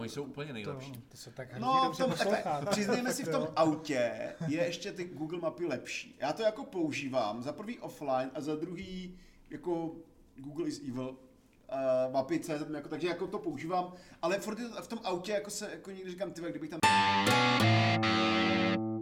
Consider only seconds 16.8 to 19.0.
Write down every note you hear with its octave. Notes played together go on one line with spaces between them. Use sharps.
G2 A5
B2 C#4 D4 G#5
A2 E3 F5
F#2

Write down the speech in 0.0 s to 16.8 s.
A oni jsou úplně To, nejlepší. no. To se tak No, v dobře tom, takhle, přiznejme si, v tom autě je ještě ty Google mapy lepší. Já to jako používám, za prvý offline a za druhý jako Google is evil, uh, mapy CZ, jako, takže jako to používám, ale furt je to- v tom autě jako se jako někdy říkám, ty, kdybych tam